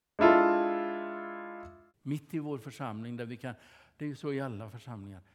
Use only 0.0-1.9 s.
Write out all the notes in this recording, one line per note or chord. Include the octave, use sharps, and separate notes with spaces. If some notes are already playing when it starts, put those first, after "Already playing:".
G#3 D4 E4 F4 A4